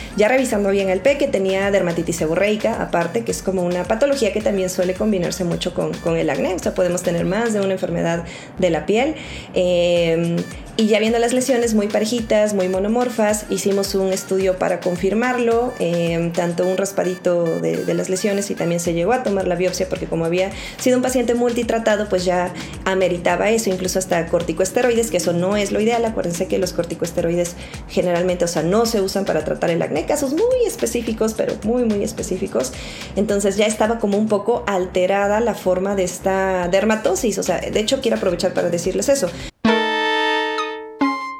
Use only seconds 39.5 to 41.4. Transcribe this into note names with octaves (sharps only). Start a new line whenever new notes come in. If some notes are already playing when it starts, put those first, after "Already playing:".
A3 D#4 A4 A#4
D#6
C#4 C6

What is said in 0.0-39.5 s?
Ya revisando bien el que tenía dermatitis seborreica, aparte, que es como una patología que también suele combinarse mucho con, con el acné, o sea, podemos tener más de una enfermedad de la piel. Eh, y ya viendo las lesiones muy parejitas, muy monomorfas, hicimos un estudio para confirmarlo, em, tanto un raspadito de, las lesiones y también se llegó a tomar la biopsia porque como había sido un paciente multitratado, pues ya ameritaba eso, incluso hasta corticoesteroides, que eso no es lo ideal. Acuérdense que los corticoesteroides generalmente, o sea, no se usan para tratar el acné, casos muy específicos, pero muy, muy específicos. Entonces ya estaba como un poco alterada la forma de esta dermatosis, o sea, de hecho quiero aprovechar para decirles eso.